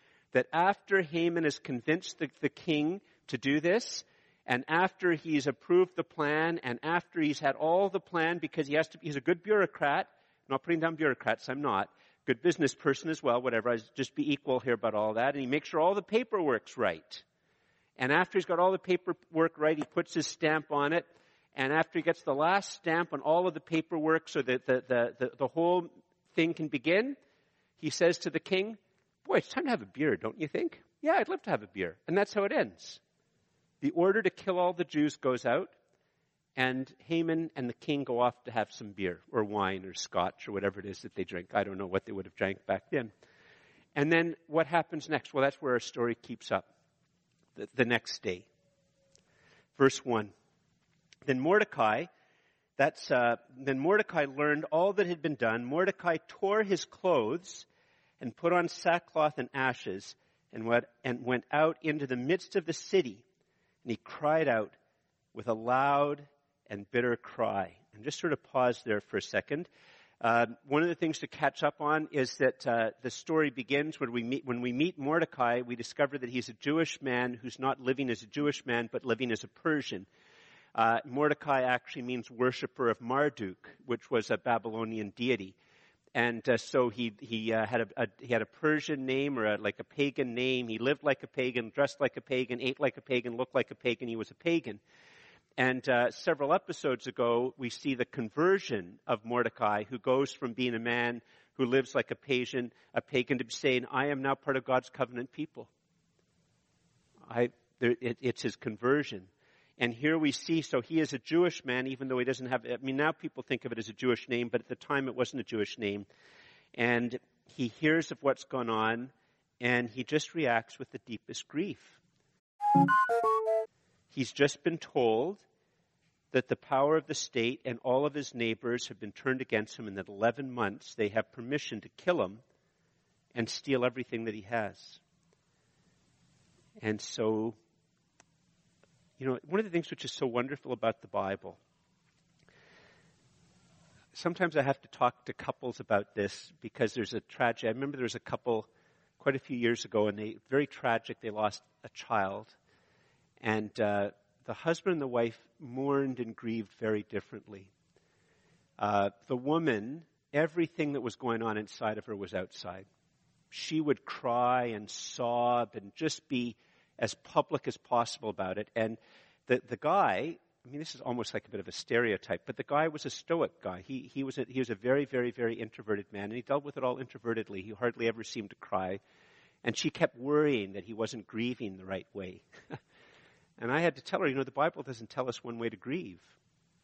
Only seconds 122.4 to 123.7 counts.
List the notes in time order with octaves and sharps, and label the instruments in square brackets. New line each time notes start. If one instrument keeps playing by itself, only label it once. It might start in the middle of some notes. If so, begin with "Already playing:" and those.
[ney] G#5
[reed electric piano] D3 F3 C#4
[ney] C6 [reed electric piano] F#6
[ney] A#4 [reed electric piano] F5
[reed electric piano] A4 [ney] C#6
[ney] E5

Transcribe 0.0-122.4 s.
that after Haman has convinced the, the king to do this, and after he's approved the plan, and after he's had all the plan, because he has to, he's a good bureaucrat, I'm not putting down bureaucrats, I'm not, good business person as well, whatever, I just be equal here about all that, and he makes sure all the paperwork's right. And after he's got all the paperwork right, he puts his stamp on it, and after he gets the last stamp on all of the paperwork so that the, the, the, the whole thing can begin, he says to the king, boy, it's time to have a beer, don't you think? Yeah, I'd love to have a beer. And that's how it ends. The order to kill all the Jews goes out, and Haman and the king go off to have some beer, or wine, or scotch, or whatever it is that they drink. I don't know what they would have drank back then. And then what happens next? Well, that's where our story keeps up. The, the next day. Verse 1. Then Mordecai, that's, uh, then Mordecai learned all that had been done. Mordecai tore his clothes and put on sackcloth and ashes and went, and went out into the midst of the city. And he cried out with a loud and bitter cry. And just sort of pause there for a second. Uh, one of the things to catch up on is that uh, the story begins when we meet when we meet Mordecai. We discover that he's a Jewish man who's not living as a Jewish man, but living as a Persian. Uh, Mordecai actually means worshiper of Marduk, which was a Babylonian deity, and uh, so he he uh, had a, a, he had a Persian name or a, like a pagan name. He lived like a pagan, dressed like a pagan, ate like a pagan, looked like a pagan. He was a pagan. And uh, several episodes ago, we see the conversion of Mordecai, who goes from being a man who lives like a pagan, a pagan, to saying, "I am now part of God's covenant people." I, there, it, it's his conversion. And here we see, so he is a Jewish man, even though he doesn't have, I mean, now people think of it as a Jewish name, but at the time it wasn't a Jewish name. And he hears of what's gone on, and he just reacts with the deepest grief.